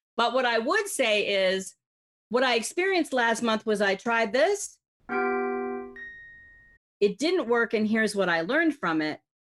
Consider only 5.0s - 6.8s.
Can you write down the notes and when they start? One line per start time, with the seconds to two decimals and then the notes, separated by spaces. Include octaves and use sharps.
5.09 B3 F4 G4 G6 B6 D7
5.96 A#6